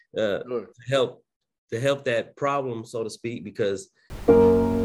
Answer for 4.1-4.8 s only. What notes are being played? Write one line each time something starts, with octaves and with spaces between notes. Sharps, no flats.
F#2 A#3 A#4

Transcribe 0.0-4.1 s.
uh, to help to help that problem, so to speak, because